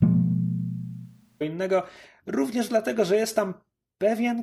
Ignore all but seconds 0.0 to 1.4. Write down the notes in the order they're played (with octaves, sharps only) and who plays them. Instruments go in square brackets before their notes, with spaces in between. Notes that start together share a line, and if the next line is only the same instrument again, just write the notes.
[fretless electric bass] B2 F3 G#3 A#3